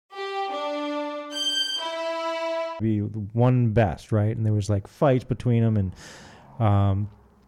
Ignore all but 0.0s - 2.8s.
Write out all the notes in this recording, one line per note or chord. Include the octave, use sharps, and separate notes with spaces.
G4
D4
G6
E4